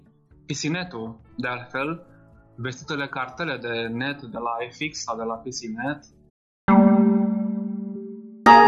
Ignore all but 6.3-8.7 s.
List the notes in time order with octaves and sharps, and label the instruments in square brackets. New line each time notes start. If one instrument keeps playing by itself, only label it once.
[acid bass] G3 [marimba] A3 A#3
[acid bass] A#3 [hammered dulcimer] G#4 A#5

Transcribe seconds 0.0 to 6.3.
PCNet-ul, de altfel, vestitele cartele de net de la FX sau de la PCNet